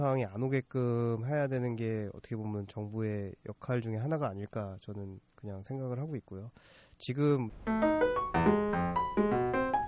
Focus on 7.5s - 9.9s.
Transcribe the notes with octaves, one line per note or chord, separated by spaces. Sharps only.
A3
D#4
B4
C#6
E2
G#3
F2
B5
G#3
B2
C4
G#5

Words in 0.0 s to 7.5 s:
상황이 안 오게끔 해야 되는 게 어떻게 보면 정부의 역할 중에 하나가 아닐까 저는 그냥 생각을 하고 있고요. 지금